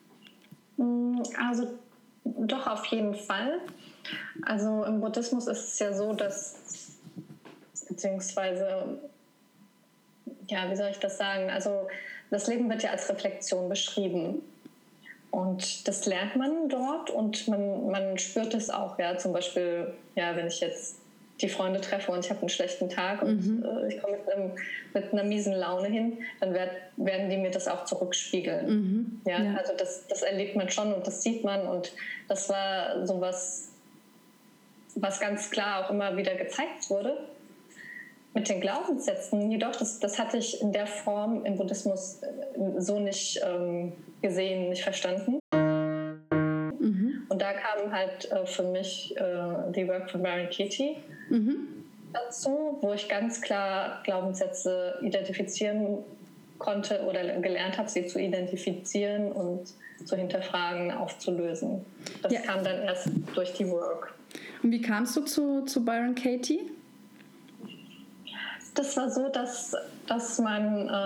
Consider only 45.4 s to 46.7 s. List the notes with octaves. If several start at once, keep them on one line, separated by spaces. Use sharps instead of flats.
D#3 D#4
D#3 D#4